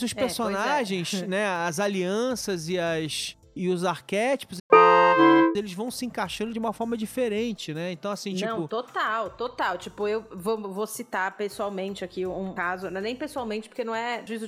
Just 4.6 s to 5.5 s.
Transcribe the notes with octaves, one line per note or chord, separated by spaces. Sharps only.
F3 A4 C5 A#5
D3 E4 C6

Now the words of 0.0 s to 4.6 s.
os É, é. personagens, né, as alianças e as e os arquétipos,